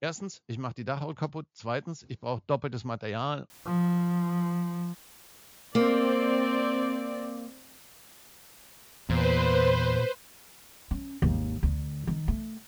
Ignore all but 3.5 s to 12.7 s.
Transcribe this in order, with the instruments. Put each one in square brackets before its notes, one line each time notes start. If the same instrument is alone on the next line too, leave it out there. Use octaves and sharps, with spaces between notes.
[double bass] F3
[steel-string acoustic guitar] A#3 [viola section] C4 D5
[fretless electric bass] E2 [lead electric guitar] A#2 [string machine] B4 C5
[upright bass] C#4
G#1 D#2
D2
D#3
A3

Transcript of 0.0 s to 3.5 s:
Erstens, ich mache die Dachhaut kaputt. Zweitens, ich brauche doppeltes Material.